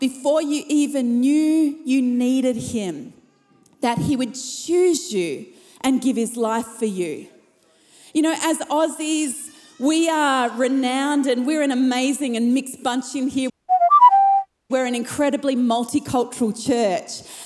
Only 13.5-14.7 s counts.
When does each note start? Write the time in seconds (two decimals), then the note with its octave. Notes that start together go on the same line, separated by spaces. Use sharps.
13.70 F#5
13.80 F5
13.90 D6
14.00 B5
14.11 G5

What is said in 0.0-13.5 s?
Before you even knew you needed him, that he would choose you and give his life for you. You know, as Aussies, we are renowned and we're an amazing and mixed bunch in here.